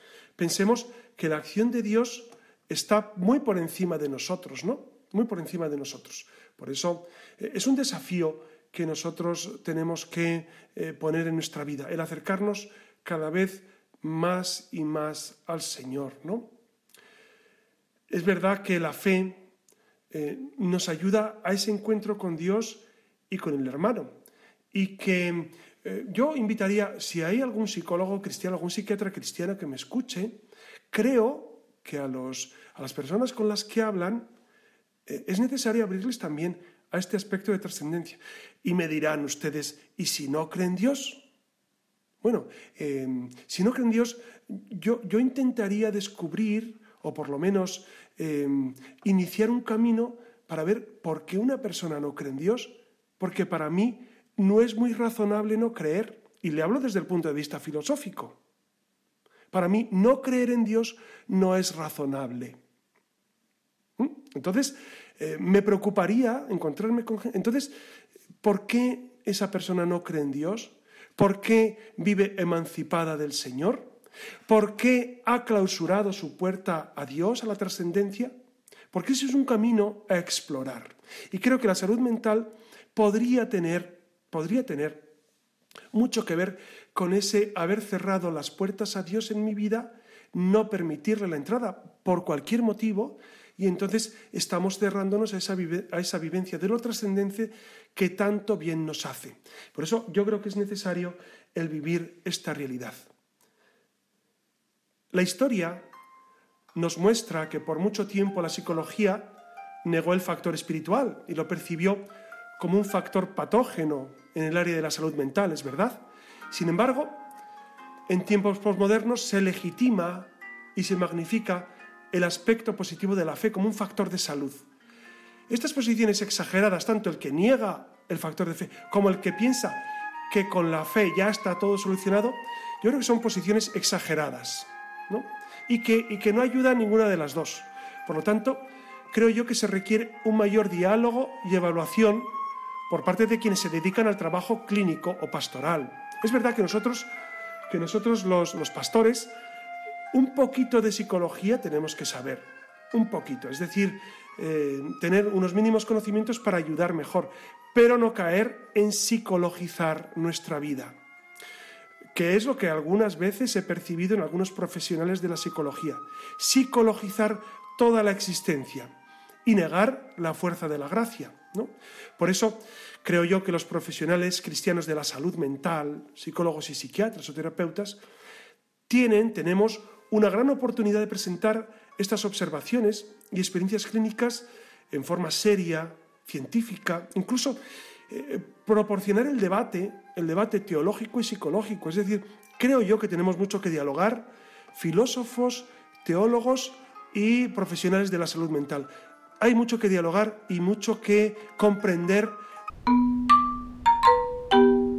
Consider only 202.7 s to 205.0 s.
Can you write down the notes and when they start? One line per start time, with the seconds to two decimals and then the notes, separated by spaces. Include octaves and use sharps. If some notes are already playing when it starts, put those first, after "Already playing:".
202.87 B3
203.30 D6
203.86 A#5
204.03 B4 A#5 C6
204.51 B3 G4 G5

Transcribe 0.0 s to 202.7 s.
Pensemos que la acción de Dios está muy por encima de nosotros, ¿no? muy por encima de nosotros. Por eso eh, es un desafío que nosotros tenemos que eh, poner en nuestra vida, el acercarnos cada vez más y más al Señor, ¿no? Es verdad que la fe eh, nos ayuda a ese encuentro con Dios y con el hermano. Y que yo invitaría, si hay algún psicólogo cristiano, algún psiquiatra cristiano que me escuche, creo que a, los, a las personas con las que hablan es necesario abrirles también a este aspecto de trascendencia. Y me dirán ustedes, ¿y si no creen Dios? Bueno, em, si no creen Dios, yo, yo, intentaría descubrir, o por lo menos em, iniciar un camino para ver por qué una persona no cree en Dios, porque para mí no es muy razonable no creer, y le hablo desde el punto de vista filosófico. Para mí, no creer en Dios no es razonable. ¿Mm? Entonces, eh, me preocuparía encontrarme con gente. Entonces, ¿por qué esa persona no cree en Dios? ¿Por qué vive emancipada del Señor? ¿Por qué ha clausurado su puerta a Dios, a la trascendencia? Porque ese es un camino a explorar. Y creo que la salud mental podría tener, podría tener mucho que ver con ese haber cerrado las puertas a Dios en mi vida, no permitirle la entrada por cualquier motivo, y entonces estamos cerrándonos a esa, a esa vivencia de lo trascendente que tanto bien nos hace. Por eso yo creo que es necesario el vivir esta realidad. La historia nos muestra que por mucho tiempo la psicología negó el factor espiritual y lo percibió como un factor patógeno en el área de la salud mental, es verdad. Sin embargo, en tiempos posmodernos se legitima y se magnifica el aspecto positivo de la fe como un factor de salud. Estas posiciones exageradas, tanto el que niega el factor de fe como el que piensa que con la fe ya está todo solucionado, yo creo que son posiciones exageradas ¿no? Y, que, y que no ayuda a ninguna de las dos. Por lo tanto, creo yo que se requiere un mayor diálogo y evaluación por parte de quienes se dedican al trabajo clínico o pastoral. Es verdad que nosotros, que nosotros los, los pastores un poquito de psicología tenemos que saber, un poquito, es decir, eh, tener unos mínimos conocimientos para ayudar mejor, pero no caer en psicologizar nuestra vida, que es lo que algunas veces he percibido en algunos profesionales de la psicología, psicologizar toda la existencia y negar la fuerza de la gracia. ¿no? Por eso creo yo que los profesionales cristianos de la salud mental, psicólogos y psiquiatras o terapeutas, tienen, tenemos una gran oportunidad de presentar estas observaciones y experiencias clínicas en forma seria, científica, incluso eh, proporcionar el debate, el debate teológico y psicológico. Es decir, creo yo que tenemos mucho que dialogar, filósofos, teólogos y profesionales de la salud mental. Hay mucho que dialogar y mucho que comprender